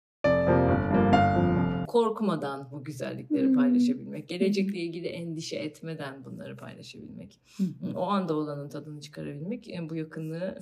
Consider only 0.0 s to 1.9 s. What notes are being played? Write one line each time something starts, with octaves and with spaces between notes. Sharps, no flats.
F1 D5
F2 C3 F3 A#3
G1
G2 F3 A#3
G1 F5
F2 F3
F1